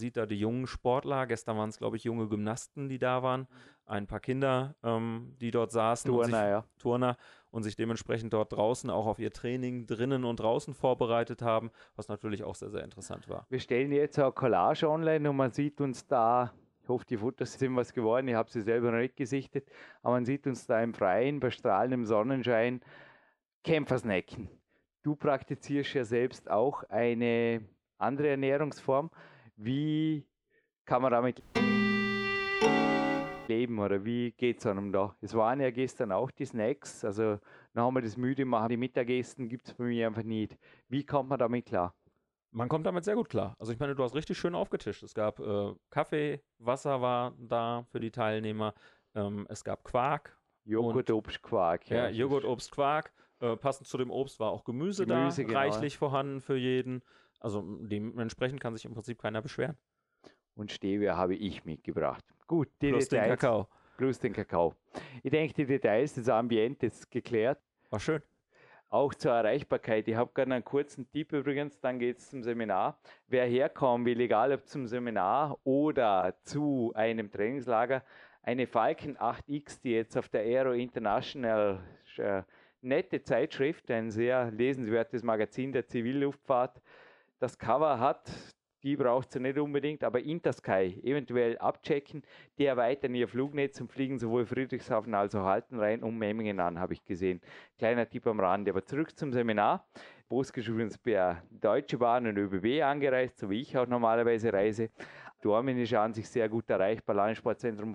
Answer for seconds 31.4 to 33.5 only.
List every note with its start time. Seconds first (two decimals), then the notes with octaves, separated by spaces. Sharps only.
31.56 A#2 G#3 A#3 B3 G4
32.62 D#3 A3 C#4 D#4 A4 A#4 F#5